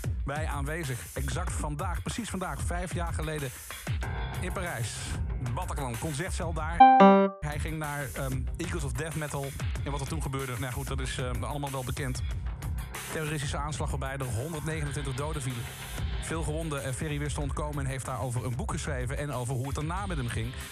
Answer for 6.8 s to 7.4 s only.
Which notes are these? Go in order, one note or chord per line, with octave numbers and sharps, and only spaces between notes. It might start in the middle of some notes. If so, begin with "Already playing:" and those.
Already playing: C4 G5
G3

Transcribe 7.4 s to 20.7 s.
Hij ging naar um, Eagles of Death Metal. En wat er toen gebeurde, nou goed, dat is allemaal wel bekend. Terroristische aanslag waarbij er 129 doden vielen. Veel gewonden. En Ferry wist te ontkomen en heeft daarover een boek geschreven... en over hoe het daarna met hem ging.